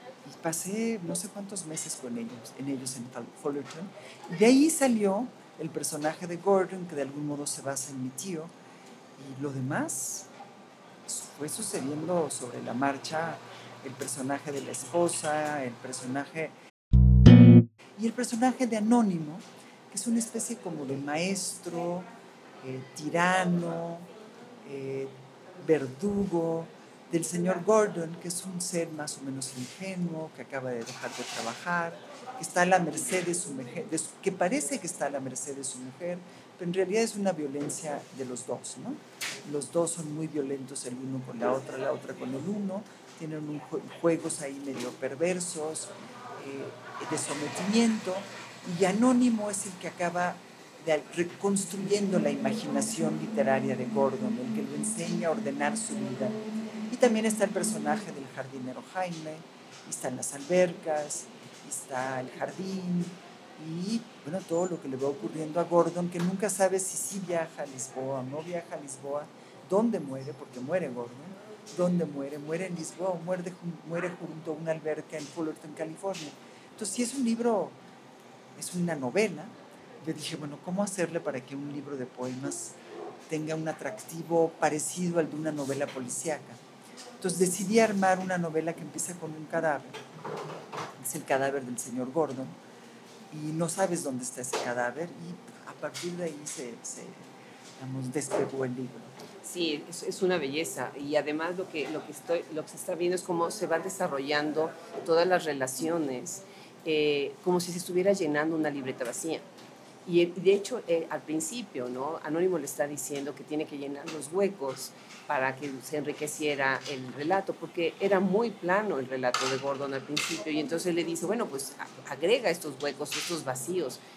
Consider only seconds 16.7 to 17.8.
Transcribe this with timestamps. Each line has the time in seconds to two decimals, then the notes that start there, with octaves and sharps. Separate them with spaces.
16.93 B1
17.26 A#2 F3 B3